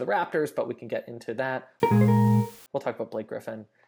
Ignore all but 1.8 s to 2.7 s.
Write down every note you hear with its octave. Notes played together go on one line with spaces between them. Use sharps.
A#4
A#2 G#3 G#4
C5
A#4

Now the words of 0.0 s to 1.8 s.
Raptors, but we can get into that.